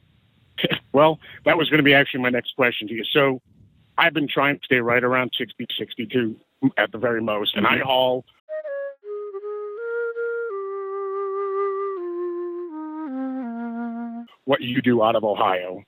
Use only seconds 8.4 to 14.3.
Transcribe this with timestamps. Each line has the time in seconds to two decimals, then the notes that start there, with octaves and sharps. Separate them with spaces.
8.49 D#5
8.64 D#5
8.68 C#5
9.04 G#4
9.32 G4
9.41 G#4
9.78 A#4
10.15 A#4
10.50 G4
11.97 F4
12.69 D#4
13.07 C4
13.43 A#3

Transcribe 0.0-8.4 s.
Well, that was going to be actually my next question to you. So I've been trying to stay right around 60, 62 at the very most, and I haul